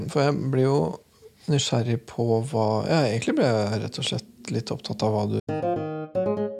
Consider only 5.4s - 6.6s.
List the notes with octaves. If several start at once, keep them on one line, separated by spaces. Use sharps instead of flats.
D#3
F3
D#3
F#3
G#3
G#3